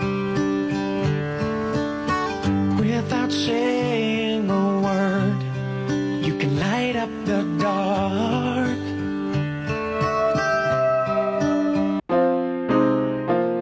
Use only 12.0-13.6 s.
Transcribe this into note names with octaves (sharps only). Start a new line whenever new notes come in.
F3 C4 F4
C3 G#3 C4 D#4
F3 A#3 F4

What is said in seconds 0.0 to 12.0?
Without saying a word, you can light up the dark.